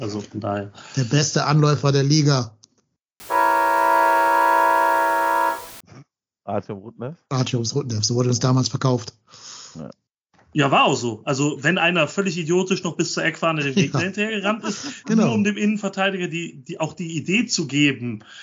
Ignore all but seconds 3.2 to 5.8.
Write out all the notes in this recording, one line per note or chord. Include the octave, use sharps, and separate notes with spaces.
E4 G4 A#4 B4 C#5 E5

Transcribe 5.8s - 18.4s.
Artem Rudnev? Artyom's Rudnev, so wurde uns damals verkauft. Ja, war auch so. Also wenn einer völlig idiotisch noch bis zur Eckfahne den Weg Ja. hinterher gerannt ist, Genau. nur um dem Innenverteidiger die, die, auch die Idee zu geben,